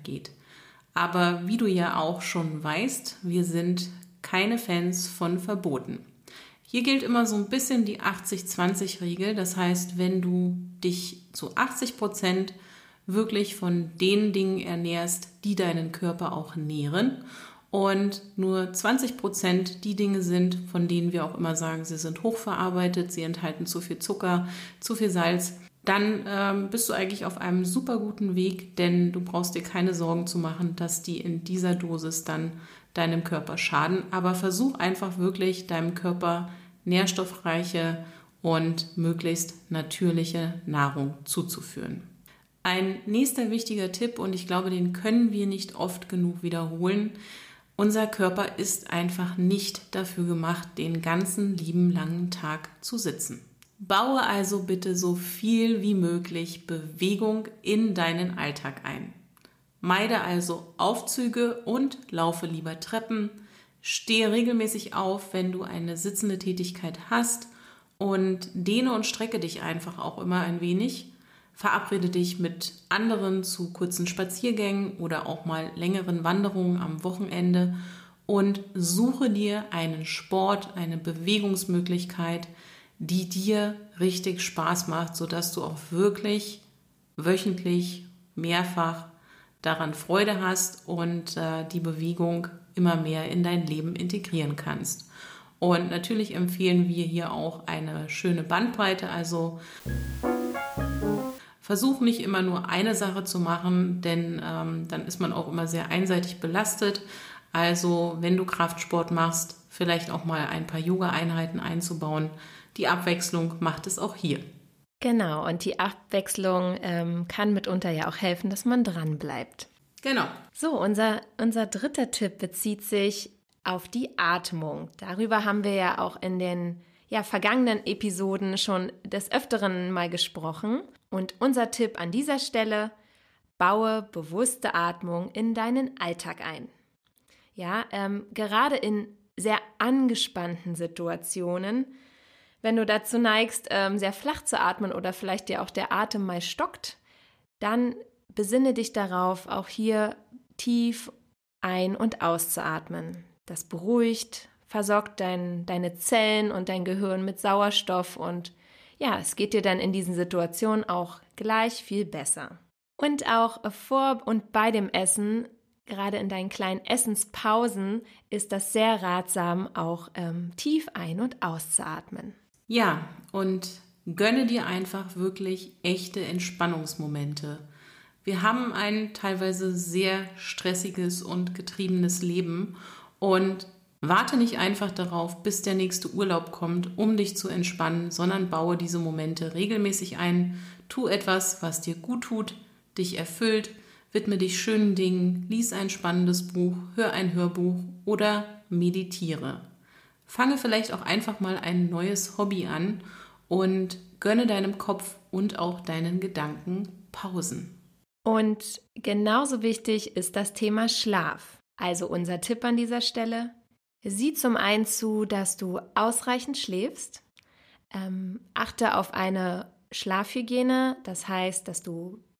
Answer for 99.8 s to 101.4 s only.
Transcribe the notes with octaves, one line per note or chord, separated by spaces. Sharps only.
C2 A#2 G#6
B3 D4 E4 F4 C#5
C#5 F5 G#5
C2 C#4 D#5 G#6
D3 G#3 D4
C4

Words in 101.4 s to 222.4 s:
versuch nicht immer nur eine Sache zu machen, denn ähm, dann ist man auch immer sehr einseitig belastet. Also wenn du Kraftsport machst, vielleicht auch mal ein paar Yoga-Einheiten einzubauen die Abwechslung macht es auch hier. Genau, und die Abwechslung ähm, kann mitunter ja auch helfen, dass man dran bleibt. Genau. So, unser, unser dritter Tipp bezieht sich auf die Atmung. Darüber haben wir ja auch in den ja, vergangenen Episoden schon des Öfteren mal gesprochen. Und unser Tipp an dieser Stelle, baue bewusste Atmung in deinen Alltag ein. Ja, ähm, gerade in sehr angespannten Situationen wenn du dazu neigst, ähm, sehr flach zu atmen oder vielleicht dir auch der Atem mal stockt, dann besinne dich darauf, auch hier tief ein- und auszuatmen. Das beruhigt, versorgt dein, deine Zellen und dein Gehirn mit Sauerstoff und ja, es geht dir dann in diesen Situationen auch gleich viel besser. Und auch vor und bei dem Essen, gerade in deinen kleinen Essenspausen, ist das sehr ratsam, auch ähm, tief ein- und auszuatmen. Ja, und gönne dir einfach wirklich echte Entspannungsmomente. Wir haben ein teilweise sehr stressiges und getriebenes Leben und warte nicht einfach darauf, bis der nächste Urlaub kommt, um dich zu entspannen, sondern baue diese Momente regelmäßig ein. Tu etwas, was dir gut tut, dich erfüllt, widme dich schönen Dingen, lies ein spannendes Buch, hör ein Hörbuch oder meditiere. Fange vielleicht auch einfach mal ein neues Hobby an und gönne deinem Kopf und auch deinen Gedanken Pausen. Und genauso wichtig ist das Thema Schlaf. Also unser Tipp an dieser Stelle. Sieh zum einen zu, dass du ausreichend schläfst. Ähm, achte auf eine Schlafhygiene. Das heißt, dass du